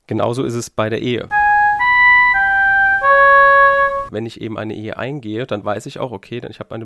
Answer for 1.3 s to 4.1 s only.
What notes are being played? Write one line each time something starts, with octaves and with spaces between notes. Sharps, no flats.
G#5
B5
G5
C#5